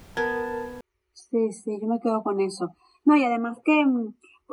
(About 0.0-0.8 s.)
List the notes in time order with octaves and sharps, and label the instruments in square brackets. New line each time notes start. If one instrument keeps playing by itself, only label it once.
[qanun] B3 [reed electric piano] A#4 [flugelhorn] A5 [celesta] G#6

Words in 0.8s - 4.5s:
Sí, sí, yo me quedo con eso. No, y además que mm,